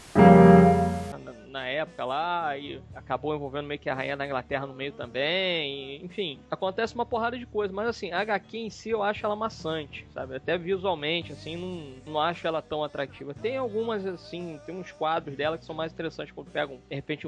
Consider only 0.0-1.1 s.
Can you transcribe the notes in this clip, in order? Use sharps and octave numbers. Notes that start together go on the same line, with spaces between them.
F2 C#3 G3 A#3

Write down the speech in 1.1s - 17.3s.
Na, na época lá, e acabou envolvendo meio que a rainha da Inglaterra no meio também. E, enfim, acontece uma porrada de coisas, mas assim, a HQ em si eu acho ela maçante, sabe? Até visualmente, assim, não, não acho ela tão atrativa. Tem algumas, assim, tem uns quadros dela que são mais interessantes quando pegam, de repente,